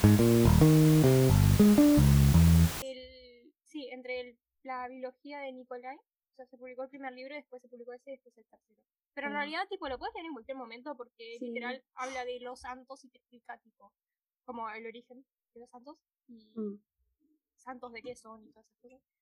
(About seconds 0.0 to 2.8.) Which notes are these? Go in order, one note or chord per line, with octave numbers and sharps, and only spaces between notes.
G#2
A#2
D#1
D#3
C3
G1
G#3
D4
C#2
E2